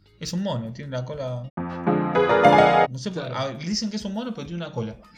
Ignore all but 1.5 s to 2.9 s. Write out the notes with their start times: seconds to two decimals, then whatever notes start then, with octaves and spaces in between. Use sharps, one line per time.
1.57 F2
1.87 D3 F3 G#3
2.15 F2 G#4 B4
2.29 A#4 D5
2.44 D3 F3 G#3 D5 F5
2.53 G#5
2.58 D#5 F#5